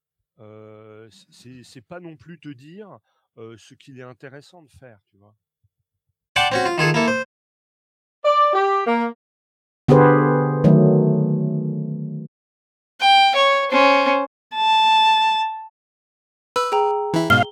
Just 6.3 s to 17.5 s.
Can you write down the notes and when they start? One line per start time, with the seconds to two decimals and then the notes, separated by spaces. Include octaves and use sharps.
6.36 D5 F#5 G5 A5 C6 D6
6.52 C4 C#4 F#4
6.66 F4
6.78 D#3 F4 G#4 A4
6.94 A#3 E4 A4
7.08 C5
8.24 D5
8.53 G4
8.86 A#3
9.88 D3 B3 G4 G#4 B4 C5
10.64 D#3 F#3 A3
13.00 G5
13.35 C#5
13.70 C#4 C5
14.55 A5
16.56 B4 E6
16.72 G#4 G5 A#5
17.13 E3 E4
17.30 G#2 B2 F5 G7